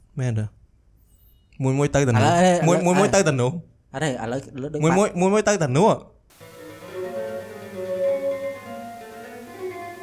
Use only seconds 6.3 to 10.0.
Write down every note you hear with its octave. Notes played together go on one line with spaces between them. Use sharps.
E3
D#3
E3
F3
G3
F#3
A#3
A3
A#3
G3
G#3
G3
F#3
F#3
G3
C4
C#4
C4
C4
B3
A#3
A3
A#3
B3
F4
G4
F#4
F4
F4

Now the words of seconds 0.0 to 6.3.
មែនទេមួយមួយទៅទៅឥនោះឡូវមួយមួយមួយទៅទៅនោះអត់ទេឥឡូវលើដូចមួយបាត់មួយមួយមួយទៅទៅនោះ